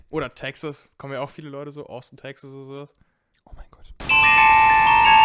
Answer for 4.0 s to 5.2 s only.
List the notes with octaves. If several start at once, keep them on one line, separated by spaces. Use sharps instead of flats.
A5 C6 D7 E7
D6 A6 A#6 C7 D#7
G#5 A5 C6 A6 C#7
A6
A#5 C#6 E7
A5 G#6 C#7 F7